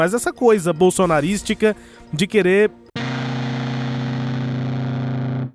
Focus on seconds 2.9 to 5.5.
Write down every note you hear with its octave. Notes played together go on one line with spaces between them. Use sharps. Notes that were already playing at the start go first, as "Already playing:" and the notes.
C3 A#3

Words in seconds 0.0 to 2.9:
Mas essa coisa bolsonarística de querer